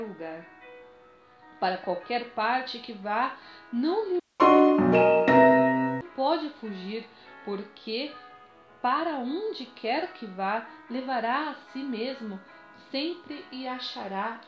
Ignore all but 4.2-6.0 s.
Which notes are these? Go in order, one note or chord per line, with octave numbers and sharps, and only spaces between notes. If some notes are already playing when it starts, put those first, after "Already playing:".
D4 F#4 D#5 C6 C#6
B1
A#4 D#5 G#5 E7
C3 B4 E5 A#5 A#6